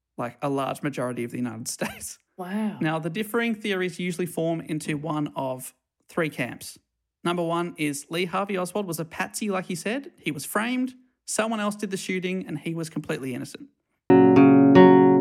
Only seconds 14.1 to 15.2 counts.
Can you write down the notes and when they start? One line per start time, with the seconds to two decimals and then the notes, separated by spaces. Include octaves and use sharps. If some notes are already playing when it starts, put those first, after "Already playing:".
Already playing: A#2 C#3 F#3
14.36 C#3
14.75 F#3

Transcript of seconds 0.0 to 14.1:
like a large majority of the United States. Wow. Now, the differing theories usually form into one of three camps. Number one is Lee Harvey Oswald was a patsy, like he said. He was framed, someone else did the shooting, and he was completely innocent.